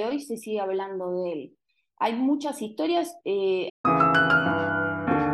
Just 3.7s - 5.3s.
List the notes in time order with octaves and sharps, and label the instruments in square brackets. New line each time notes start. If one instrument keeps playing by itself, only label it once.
[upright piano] D#2 C#3 E3 D#6
E6
F#6
F6
G2 E3
D#2 D3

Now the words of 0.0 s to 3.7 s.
hoy se sigue hablando de él. Hay muchas historias, eh,